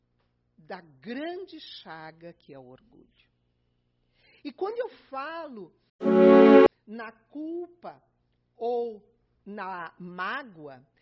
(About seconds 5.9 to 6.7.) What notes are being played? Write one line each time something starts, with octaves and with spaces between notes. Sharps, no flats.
F#3 A3 C#4